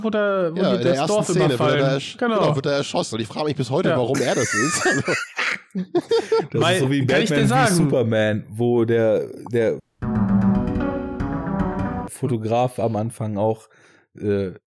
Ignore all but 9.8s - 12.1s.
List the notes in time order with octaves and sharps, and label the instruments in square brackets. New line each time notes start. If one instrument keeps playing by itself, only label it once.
[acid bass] B2 [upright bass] A3
[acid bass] A2 [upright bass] G3
[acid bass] A2 [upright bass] G3
[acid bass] B2 [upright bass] G3
[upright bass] B3
C#4
B3
C#4
[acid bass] C#3 [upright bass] C#4
[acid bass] E3
G3
[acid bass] F#3 [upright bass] D4
[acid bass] G3
[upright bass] C#4
[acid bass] B3